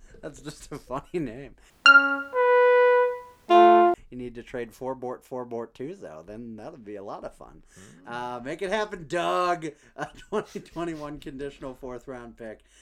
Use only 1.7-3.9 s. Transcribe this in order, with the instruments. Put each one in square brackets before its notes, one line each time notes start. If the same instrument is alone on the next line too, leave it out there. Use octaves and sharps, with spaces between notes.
[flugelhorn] C#4 [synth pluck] F6
[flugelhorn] B4
[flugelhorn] A3 [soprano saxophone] F4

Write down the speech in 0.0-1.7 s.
That's just a funny name.